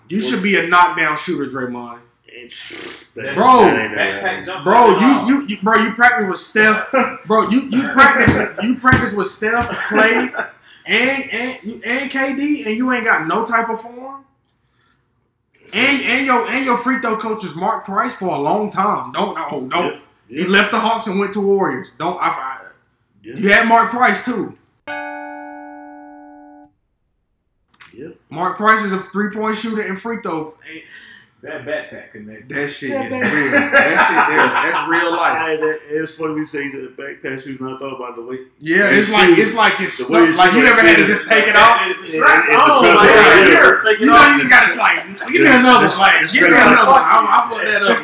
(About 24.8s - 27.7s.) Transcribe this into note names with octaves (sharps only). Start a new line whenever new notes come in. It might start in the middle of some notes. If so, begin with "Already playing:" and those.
D4 F#5 G#5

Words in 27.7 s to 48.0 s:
yep. Mark Price is a three point shooter and free throw. That backpack connect. That shit is real. That shit there. That's real life. I, that, it's funny we say that backpack shooting. I thought about the way. Yeah, Hey, it's like it's like it's The stuck. way Like you never had to just take it off. The straps Yeah, on, it's like, oh, the right yeah. here. Take it You know off. you just gotta like give me another it's- like it's give me another one. I'm, I'll put that up.